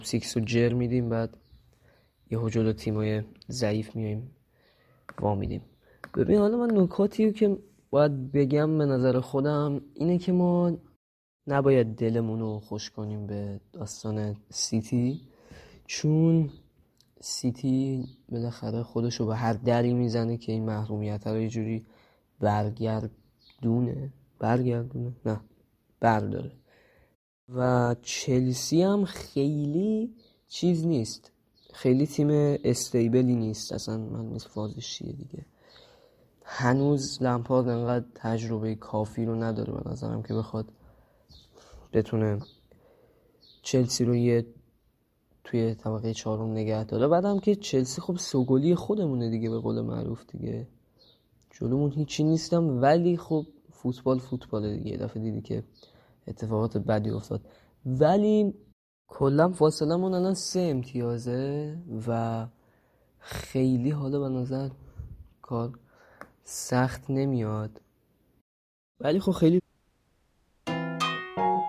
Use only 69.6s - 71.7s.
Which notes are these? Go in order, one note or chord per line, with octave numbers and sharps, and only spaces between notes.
E3 C4 E4 F4
F#4 C6 D#6
F#3 A#4 F5 G#5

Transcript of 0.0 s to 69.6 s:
six رو جر میدیم بعد یه جلو تیمای ضعیف میایم وا میدیم. ببین حالا من نکاتی که باید بگم به نظر خودم اینه که ما نباید دلمون رو خوش کنیم به داستان سیتی چون سیتی بالاخره خودش رو به هر دری می‌زنه که این محرومیت رو یه جوری برگردونه. برگردونه؟ نه برداره. و چلسی هم خیلی چیز نیست. خیلی تیم استیبلی نیست. اصلا من نیست فازش دیگه. هنوز لمپارد انقدر تجربه کافی رو نداره به نظرم که بخواد بتونه چلسی رو یه توی طبقه چهارم نگه داره. بعدم که چلسی خب سوگلی خودمونه دیگه به قول معروف دیگه. جلومون هیچی نیستم ولی خب فوتبال فوتبال دیگه. دفعه دیدی که اتفاقات بدی افتاد. ولی کلا فاصلمون الان سه امتیازه و خیلی حالا به نظر کار سخت نمیاد. ولی خب خیلی